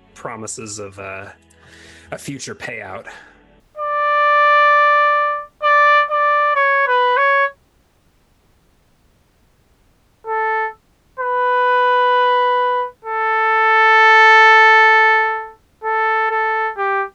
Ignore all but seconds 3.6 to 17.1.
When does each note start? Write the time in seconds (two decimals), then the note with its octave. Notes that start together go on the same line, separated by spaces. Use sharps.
3.78 D5
5.63 D5
6.10 D5
6.56 C#5
6.87 B4
7.17 C#5
10.27 A4
11.20 B4
13.05 A4
15.84 A4
16.30 A4
16.77 G4